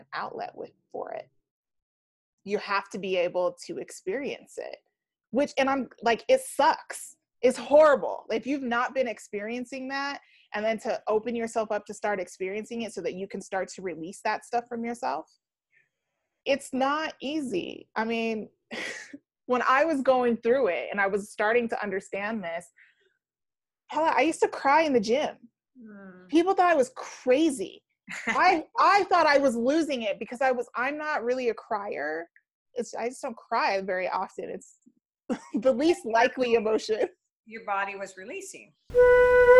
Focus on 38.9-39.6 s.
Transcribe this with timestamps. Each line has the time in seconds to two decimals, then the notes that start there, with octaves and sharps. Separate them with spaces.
38.95 B4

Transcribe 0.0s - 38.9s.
an outlet with for it. You have to be able to experience it which and i'm like it sucks. It's horrible. If you've not been experiencing that and then to open yourself up to start experiencing it so that you can start to release that stuff from yourself it's not easy. I mean when i was going through it and i was starting to understand this hella, i used to cry in the gym Mm. People thought I was crazy. I I thought I was losing it because I was I'm not really a crier. It's I just don't cry very often. It's the least likely emotion. Your body was releasing.